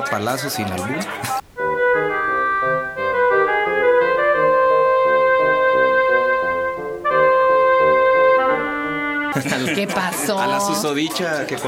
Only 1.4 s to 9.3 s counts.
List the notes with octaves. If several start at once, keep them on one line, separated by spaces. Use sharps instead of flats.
D#2 B4
B4
D#3 G#4
G4
C2
C3 D#3
G2 C5
B4
D#3 G4
G#4
F2 G#4
B4
B4
D3 F3 C5
D5
D#2 C5
D#3
D2
C3 D#3
C2
B2
F2
D3 F3
D5
D#2 C5
D3 F3
D#2
D3 F3
C4
D#2 D4
D#3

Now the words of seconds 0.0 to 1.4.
palazos sin albur.